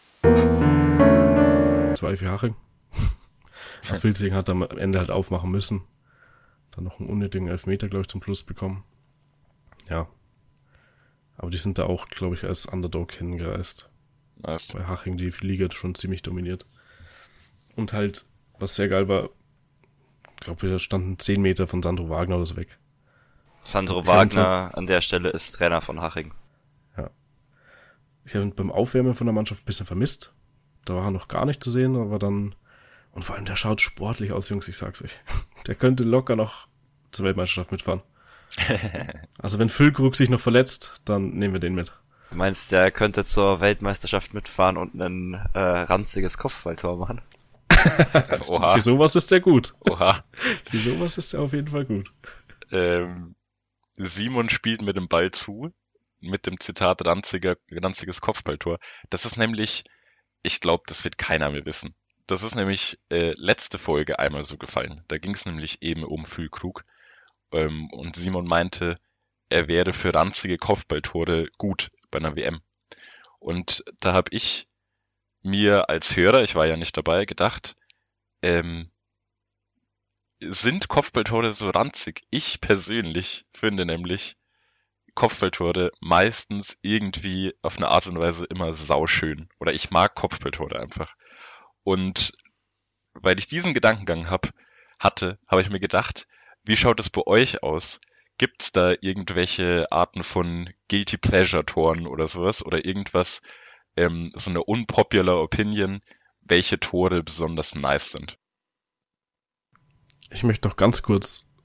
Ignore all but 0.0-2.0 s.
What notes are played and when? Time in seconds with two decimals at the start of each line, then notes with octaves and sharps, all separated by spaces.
0.24 E2 A#3
0.61 D3
0.99 A3 C#4
1.36 D4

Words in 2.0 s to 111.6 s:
zwei für Haching. Aber Filzing hat dann am Ende halt aufmachen müssen. Dann noch einen unnötigen Elfmeter, glaube ich, zum Schluss bekommen. Ja. Aber die sind da auch, glaube ich, als Underdog hingereist. Nice. Bei Haching die Liga schon ziemlich dominiert. Und halt, was sehr geil war, ich glaube, wir standen zehn Meter von Sandro Wagner oder so weg. Sandro Wagner an der Stelle ist Trainer von Haching. Ich habe ihn beim Aufwärmen von der Mannschaft ein bisschen vermisst. Da war er noch gar nicht zu sehen, aber dann, und vor allem der schaut sportlich aus, Jungs, ich sag's euch. Der könnte locker noch zur Weltmeisterschaft mitfahren. Also wenn Füllkrug sich noch verletzt, dann nehmen wir den mit. Du meinst, der könnte zur Weltmeisterschaft mitfahren und ein äh, ranziges Kopfballtor machen? Oha. Für sowas ist der gut. Oha. Für sowas ist er auf jeden Fall gut. Ähm, Simon spielt mit dem Ball zu, mit dem Zitat ranziger, ranziges Kopfballtor. Das ist nämlich, ich glaube, das wird keiner mehr wissen. Das ist nämlich äh, letzte Folge einmal so gefallen. Da ging es nämlich eben um Füllkrug. Ähm, und Simon meinte, er wäre für ranzige Kopfballtore gut bei einer WM. Und da habe ich mir als Hörer, ich war ja nicht dabei, gedacht, ähm, sind Kopfballtore so ranzig? Ich persönlich finde nämlich Kopfballtore meistens irgendwie auf eine Art und Weise immer sauschön. Oder ich mag Kopfballtore einfach. Und weil ich diesen Gedankengang hab, hatte, habe ich mir gedacht, wie schaut es bei euch aus? Gibt's da irgendwelche Arten von Guilty Pleasure Toren oder sowas? Oder irgendwas, ähm, so eine unpopular Opinion, welche Tore besonders nice sind? Ich möchte noch ganz kurz